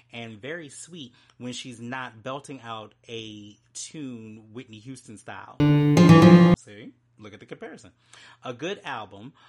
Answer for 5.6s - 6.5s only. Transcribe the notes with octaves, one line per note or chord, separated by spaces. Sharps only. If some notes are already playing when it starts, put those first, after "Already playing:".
Already playing: D3
F3
E3
F3